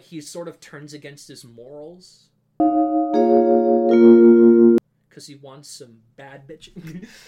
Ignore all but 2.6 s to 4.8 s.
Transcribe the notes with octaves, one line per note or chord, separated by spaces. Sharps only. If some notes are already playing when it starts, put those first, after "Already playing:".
Already playing: D#4 C#5 F5
A#3 F4 G#4 C#5 F5
A#3 F4 A#4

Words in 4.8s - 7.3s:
because he wants some bad bitch.